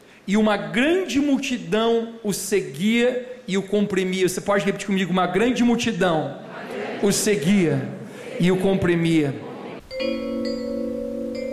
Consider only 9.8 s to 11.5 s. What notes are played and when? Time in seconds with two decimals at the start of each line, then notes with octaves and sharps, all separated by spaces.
9.91 C5
10.00 A#3 C#4 E4 B4 C#5
10.45 B4 C#5
11.35 C5 D5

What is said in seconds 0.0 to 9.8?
e uma grande multidão o seguia e o comprimia. Você pode repetir comigo: uma grande multidão o seguia e o comprimia.